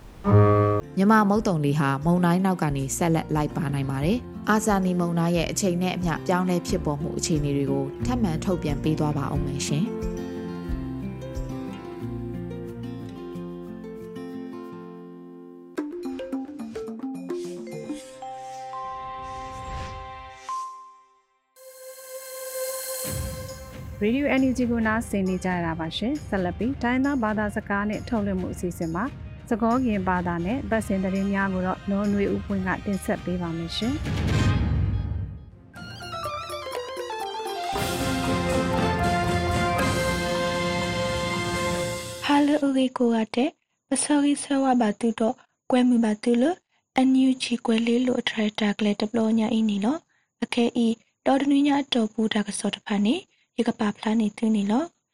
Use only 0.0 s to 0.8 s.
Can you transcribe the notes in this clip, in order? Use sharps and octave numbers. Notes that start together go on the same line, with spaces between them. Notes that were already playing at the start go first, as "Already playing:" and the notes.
G#2